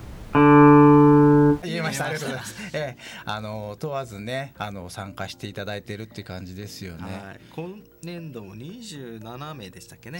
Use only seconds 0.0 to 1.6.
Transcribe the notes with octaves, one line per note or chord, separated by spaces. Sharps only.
D3